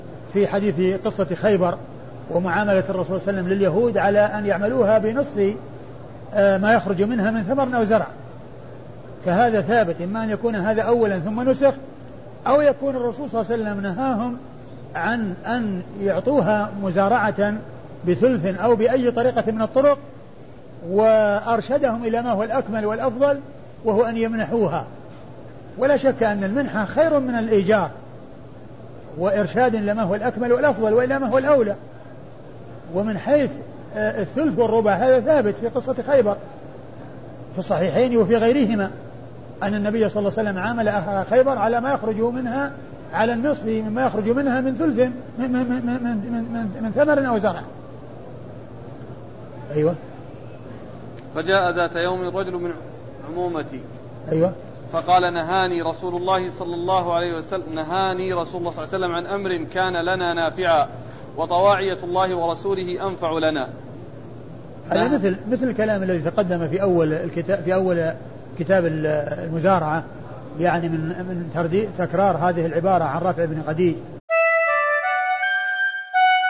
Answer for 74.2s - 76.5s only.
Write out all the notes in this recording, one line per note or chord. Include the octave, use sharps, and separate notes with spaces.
E5
D5
F#5
G6
F#5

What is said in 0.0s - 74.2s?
في حديث قصة خيبر ومعاملة الرسول صلى الله عليه وسلم لليهود على أن يعملوها بنصف آه، ما يخرج منها من ثمر أو زرع. فهذا ثابت إما أن يكون هذا أولا ثم نسخ أو يكون الرسول صلى الله عليه وسلم نهاهم عن أن يعطوها مزارعة بثلث أو بأي طريقة من الطرق وأرشدهم إلى ما هو الأكمل والأفضل وهو أن يمنحوها. ولا شك أن المنحة خير من الإيجار وإرشاد لما هو الأكمل والأفضل وإلى ما هو الأولى. ومن حيث آه، الثلث والربع هذا ثابت في قصة خيبر في الصحيحين وفي غيرهما أن النبي صلى الله عليه وسلم عامل أهل خيبر على ما يخرج منها على النصف مما يخرج منها من ثلث من, من, من, من, من, من ثمر أو زرع. أيوة. فجاء ذات يوم رجل من عمومتي. أيوة. فقال نهاني رسول الله صلى الله عليه وسلم نهاني رسول الله صلى الله عليه وسلم عن أمر كان لنا نافعا وطواعية الله ورسوله أنفع لنا. هذا مثل مثل الكلام الذي تقدم في أول الكتاب في أول كتاب المزارعة. يعني من من تردي تكرار هذه العبارة عن رافع بن خديج